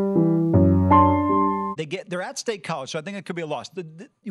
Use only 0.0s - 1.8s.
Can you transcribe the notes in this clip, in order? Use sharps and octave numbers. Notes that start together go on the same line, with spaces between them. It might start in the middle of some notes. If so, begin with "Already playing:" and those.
Already playing: G3
E3
F#2
D4 A5 C6
G3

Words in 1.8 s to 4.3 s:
They get they're at State College, so I think it could be a loss. The, the,